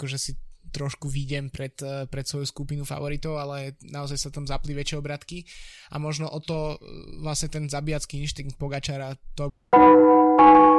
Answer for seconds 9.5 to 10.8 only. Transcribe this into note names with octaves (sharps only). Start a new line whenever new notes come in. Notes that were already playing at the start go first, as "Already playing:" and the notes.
D#4 B4 F#5 B5
D#4 B4 G#5 C#6
G#5 C#6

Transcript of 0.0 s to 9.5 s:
ako že si trošku výjdem pred, eh, pred svoju skupinu favoritov, ale naozaj sa tam zapli väčšie obratky a možno o to eh, vlastne ten zabijacký inštinkt Pogačara, to